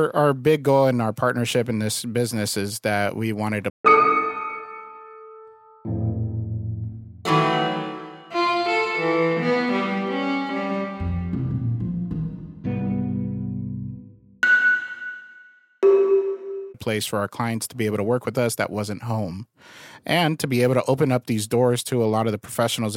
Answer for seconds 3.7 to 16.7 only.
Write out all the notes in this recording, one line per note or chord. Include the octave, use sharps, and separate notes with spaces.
A4 D#6 C#7
A#1 F2 A2
D#3 E3 F#3 A3
F4
A4
E3
B3
G3
C#4
G3
F2
C2
A#2
F3
D#3
C2 G#2 G3 B3
F#6
G4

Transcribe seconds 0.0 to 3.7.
our our big goal in our partnership in this business is that we wanted a